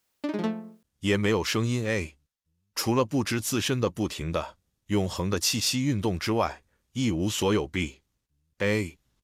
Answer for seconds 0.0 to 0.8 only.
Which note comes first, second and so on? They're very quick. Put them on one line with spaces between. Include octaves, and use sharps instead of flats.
D4 D#4 G#3 F3 A3